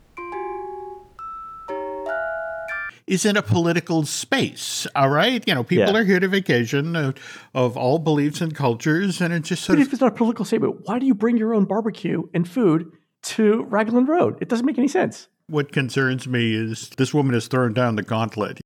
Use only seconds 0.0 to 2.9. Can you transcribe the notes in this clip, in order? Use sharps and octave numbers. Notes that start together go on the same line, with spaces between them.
F4 C6 D7
F#4 G4 G#5
E6
D#4 G4 C#5 A#5
E5 F5 G#5 F6 F#6
D6 F6 G6 A6 D7